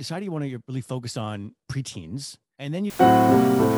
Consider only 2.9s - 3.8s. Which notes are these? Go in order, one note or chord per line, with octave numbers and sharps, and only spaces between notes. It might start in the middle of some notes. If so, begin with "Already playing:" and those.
A2 F#3 C4 F#4 F#5
C3 G3 A#3
A2 A3 C4